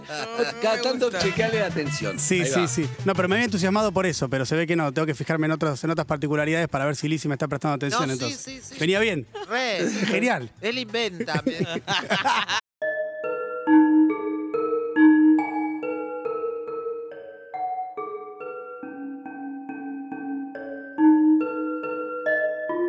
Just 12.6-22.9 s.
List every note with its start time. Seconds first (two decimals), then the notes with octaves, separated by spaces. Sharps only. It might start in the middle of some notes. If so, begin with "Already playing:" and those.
12.82 D#5
13.24 B4
13.67 D#4
14.10 G#4
14.54 A#4
14.96 D#4
15.39 G#5
15.83 B4
16.25 A#4
16.68 A#4
17.11 C#5
17.54 F#5
17.97 G#4
18.40 B4
18.83 C#4
19.26 C#4
19.69 C#4
20.12 C#4
20.55 C#5
20.98 D#4
21.41 B4
21.83 B4
22.26 D#5
22.69 F4